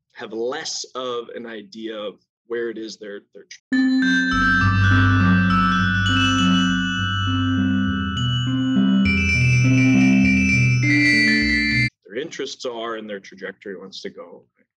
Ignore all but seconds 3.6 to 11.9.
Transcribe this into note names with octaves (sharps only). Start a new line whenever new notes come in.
C4 A6
F#3 G6
G1 E6
G2 D6
F#6
C4 E6
F#3 D6
G1 E6
F#6
G2
F#6
C4 F#7
E7
F#3 F#7
G1
G2
C4
G3
E2
B2 F#7
C4
G3
E2 D7
E7
D7
B2
E7
D7
C4 E7
D7
G3 E7
D7
E7
E2 D7
E7
B2 D7
D4 C7
B6
C7
B6
A3
A6
C2
B6
B2 C7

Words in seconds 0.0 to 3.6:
have less of an idea of where it is their their